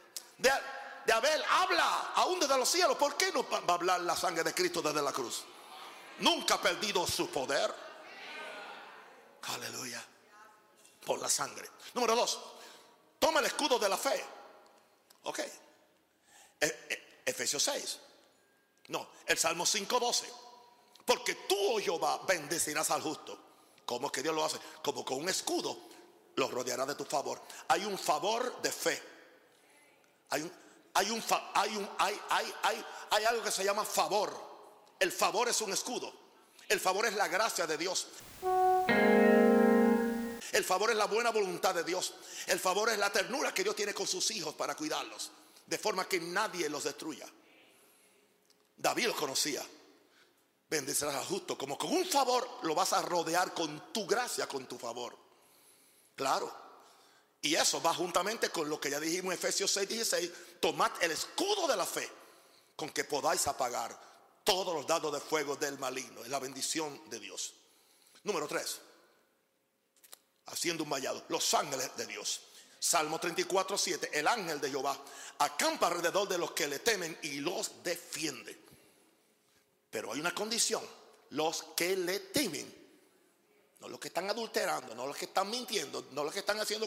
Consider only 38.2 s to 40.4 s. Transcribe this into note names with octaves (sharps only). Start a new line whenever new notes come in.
F#4
G#3 A#3 C4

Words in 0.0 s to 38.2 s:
de, Abel habla aún desde los cielos, ¿por qué no va a hablar la sangre de Cristo desde la cruz? Nunca ha perdido su poder. Aleluya por la sangre. Número dos, toma el escudo de la fe. Ok. E, e, Efesios 6. No, el Salmo 5.12. Porque tú, oh Jehová, bendecirás al justo. ¿Cómo es que Dios lo hace? Como con un escudo lo rodeará de tu favor. Hay un favor de fe. Hay un, hay un, hay un, hay, hay, hay algo que se llama favor. El favor es un escudo. El favor es la gracia de Dios.